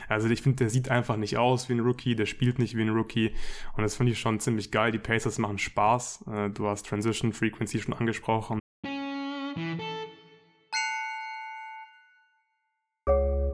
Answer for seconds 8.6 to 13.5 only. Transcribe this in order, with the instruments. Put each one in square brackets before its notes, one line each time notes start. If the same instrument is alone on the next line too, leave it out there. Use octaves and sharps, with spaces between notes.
[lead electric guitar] C#4
E3
A4
[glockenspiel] A5 F#6 C7 C#7 F7
[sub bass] C#2 [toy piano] G#4 C#5 F#5